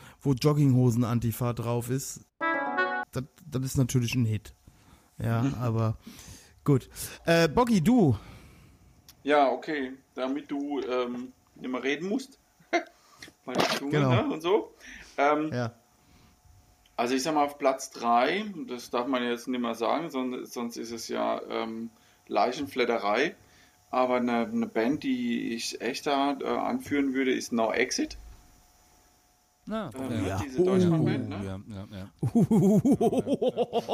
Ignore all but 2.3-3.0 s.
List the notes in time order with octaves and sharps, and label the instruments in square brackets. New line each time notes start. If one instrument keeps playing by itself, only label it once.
[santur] D4 [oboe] E4
[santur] C#4
B3
[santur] C#4 [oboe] F#4